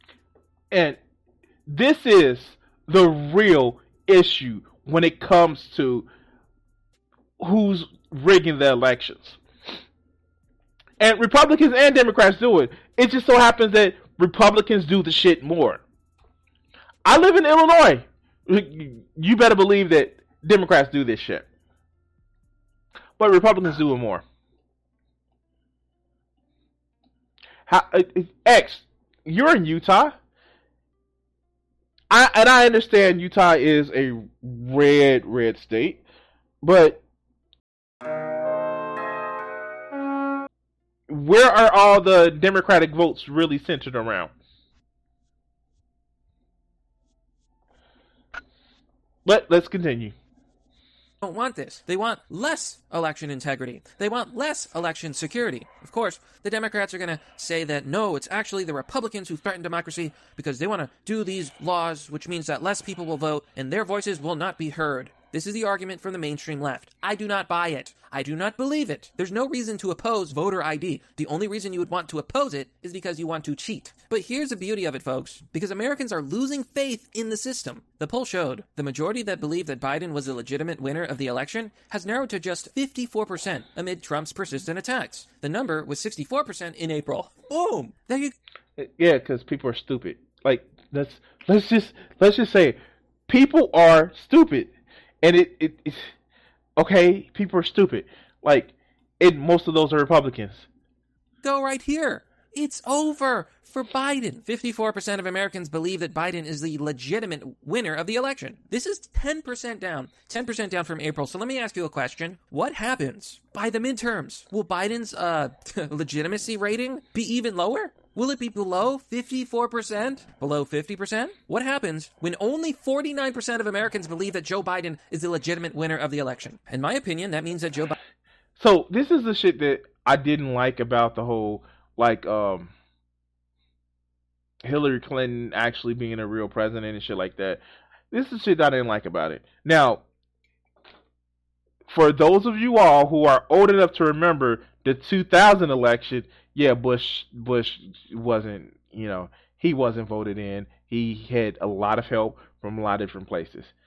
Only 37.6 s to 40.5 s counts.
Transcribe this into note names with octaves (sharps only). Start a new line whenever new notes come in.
B2 D#3
A4 C5
D#5 E5 G#5
F#5
C#4